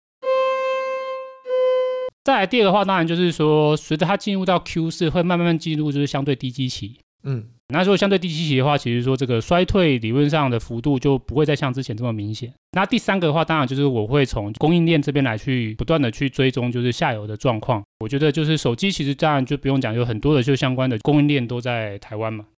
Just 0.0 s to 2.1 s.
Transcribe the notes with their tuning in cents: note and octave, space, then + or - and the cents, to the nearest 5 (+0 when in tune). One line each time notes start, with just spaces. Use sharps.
C5 +10
C5 -40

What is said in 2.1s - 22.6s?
再来第二个话，当然就是说，随着它进入到 Q 四，会慢慢进入就是相对低基期。嗯，那如果相对第七期的话，其实说这个衰退理论上的幅度就不会再像之前这么明显。那第三个的话，当然就是我会从供应链这边来去不断的去追踪，就是下游的状况。我觉得就是手机其实当然就不用讲，有很多的就相关的供应链都在台湾嘛。